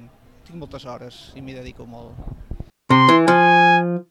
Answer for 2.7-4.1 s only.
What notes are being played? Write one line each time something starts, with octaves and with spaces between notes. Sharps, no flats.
C3 C6
E3
F3 G#5